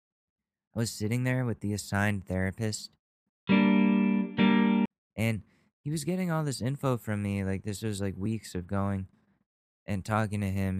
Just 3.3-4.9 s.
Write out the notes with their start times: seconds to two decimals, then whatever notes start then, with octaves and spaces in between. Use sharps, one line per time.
3.49 G3 A#3 D4
4.38 G3 A#3 D4